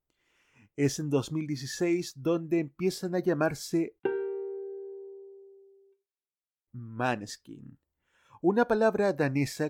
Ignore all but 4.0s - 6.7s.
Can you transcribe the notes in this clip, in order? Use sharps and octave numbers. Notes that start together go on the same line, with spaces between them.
G4 A#4